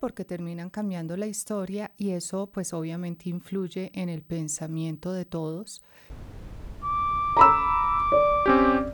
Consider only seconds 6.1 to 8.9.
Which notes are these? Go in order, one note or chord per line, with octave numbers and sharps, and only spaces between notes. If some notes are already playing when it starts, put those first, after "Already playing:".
D6
A#5 B5 E6
D5
C4 C#4 G4